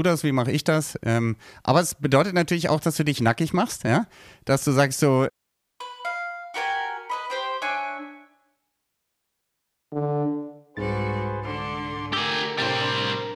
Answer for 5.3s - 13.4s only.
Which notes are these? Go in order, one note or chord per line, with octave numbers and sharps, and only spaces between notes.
B4
F5
F#4 G4 A#4 G#5
B4 D#5 B5
G4 C5 G5
D4 C#5 E5 G#5
D3
C2 G#2 G3 F#4 G#4 B4 C5 A6
D3 D4 C6
D3 A3 G4 A#4 G#5 E6 A#6
A2 C3 G3 C4 D4 C5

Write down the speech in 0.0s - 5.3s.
das, wie mache ich das? Ähm, aber es bedeutet natürlich auch, dass du dich nackig machst, ja, dass du sagst so,